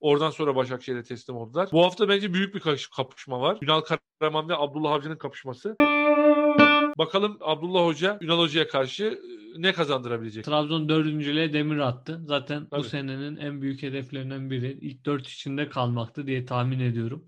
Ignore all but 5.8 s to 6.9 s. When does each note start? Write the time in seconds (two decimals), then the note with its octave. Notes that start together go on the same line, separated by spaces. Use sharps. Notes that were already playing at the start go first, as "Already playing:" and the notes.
Already playing: D4
6.59 D4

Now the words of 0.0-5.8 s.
Oradan sonra Başakşehir'e teslim oldular. Bu hafta bence büyük bir kapışma var. Ünal Karaman ve Abdullah Avcı'nın kapışması.